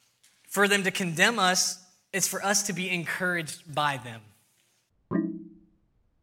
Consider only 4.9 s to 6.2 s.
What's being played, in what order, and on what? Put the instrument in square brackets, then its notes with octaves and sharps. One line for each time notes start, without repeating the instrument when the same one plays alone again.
[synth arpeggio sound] F3 F#3 G#3 C#4 D#4 E4